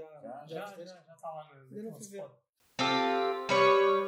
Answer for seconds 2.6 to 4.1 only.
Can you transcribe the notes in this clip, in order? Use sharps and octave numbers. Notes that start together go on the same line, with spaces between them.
C4 F4 G4 A4
G3 B4 C#5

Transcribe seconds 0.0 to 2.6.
Já, Já, Já, já, fizeste? já está lá na Ainda não fui ver.